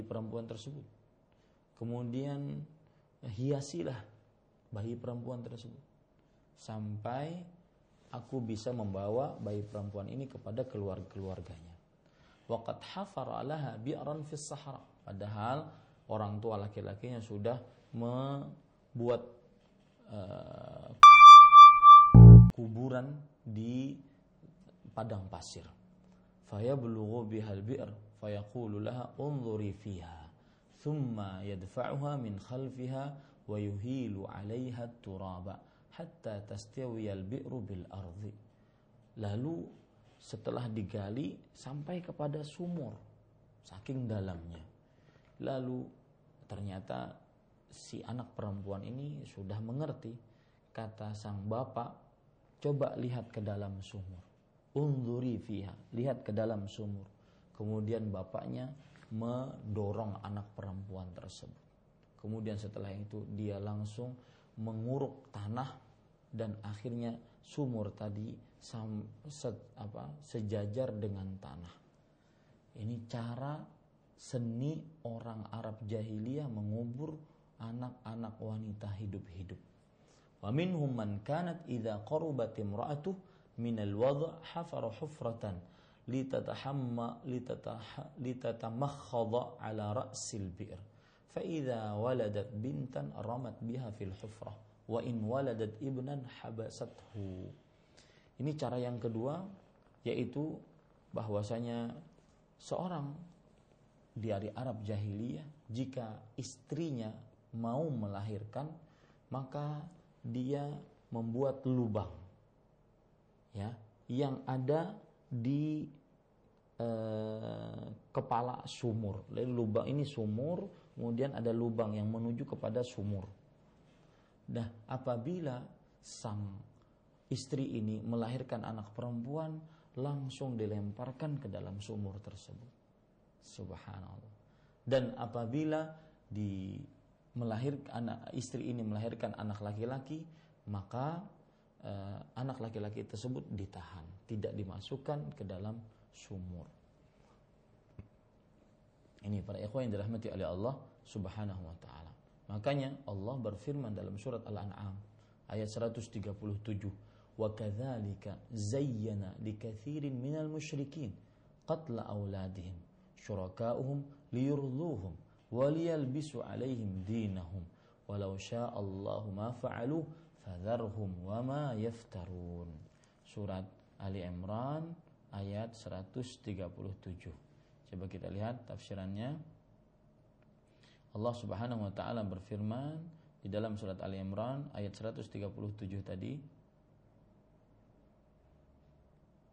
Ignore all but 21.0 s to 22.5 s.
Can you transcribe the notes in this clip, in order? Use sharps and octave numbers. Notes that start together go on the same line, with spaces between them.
D6
A#1